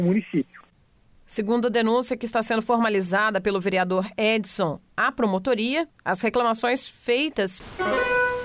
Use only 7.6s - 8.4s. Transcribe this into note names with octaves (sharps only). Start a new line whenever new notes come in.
F#4
G#3
C4
B4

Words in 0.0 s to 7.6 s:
o município. Segundo a denúncia que está sendo formalizada pelo vereador Edson à promotoria, as reclamações feitas